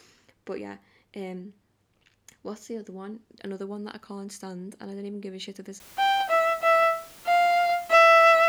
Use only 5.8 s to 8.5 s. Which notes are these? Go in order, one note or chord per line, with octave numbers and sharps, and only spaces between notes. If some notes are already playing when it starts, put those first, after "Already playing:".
G5
E5
E5
F5
E5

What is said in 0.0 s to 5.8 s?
But yeah, um, What's the other one? Another one that I can't stand, and I don't even give a shit if this